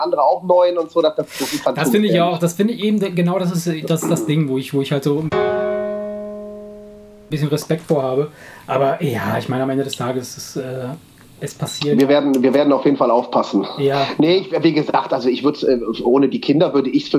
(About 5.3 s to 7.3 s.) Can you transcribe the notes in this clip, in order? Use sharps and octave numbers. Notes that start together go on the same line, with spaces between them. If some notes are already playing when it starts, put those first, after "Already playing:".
G#3 F#4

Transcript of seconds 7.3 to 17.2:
bisschen Respekt vor habe. Aber ja, ich meine, am Ende des Tages ist. Äh es passiert. Wir werden, wir werden auf jeden Fall aufpassen. Ja. Nee, ich, wie gesagt, also ich würde äh, ohne die Kinder würde ich es für